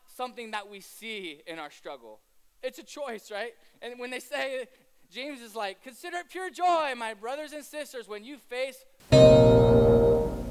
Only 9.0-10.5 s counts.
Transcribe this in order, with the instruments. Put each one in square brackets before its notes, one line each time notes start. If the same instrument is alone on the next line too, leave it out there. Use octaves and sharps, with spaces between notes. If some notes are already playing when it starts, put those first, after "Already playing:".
[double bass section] F1 A#1 [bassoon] D#2 [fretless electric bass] C3 [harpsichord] D#4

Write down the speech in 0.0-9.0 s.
something that we see in our struggle. It's a choice, right? And when they say James is like, consider it pure joy, my brothers and sisters, when you face